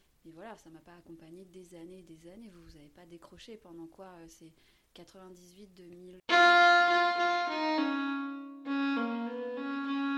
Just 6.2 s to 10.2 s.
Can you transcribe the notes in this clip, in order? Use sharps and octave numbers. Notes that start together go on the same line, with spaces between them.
F4
F4
F4
D#4
C#4
C#4
A#3
B3
C#4
C#4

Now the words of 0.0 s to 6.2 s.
Et voilà, ça m'a pas accompagné des années et des années. Vous vous avez pas décroché pendant quoi euh, C'est 98, 2000.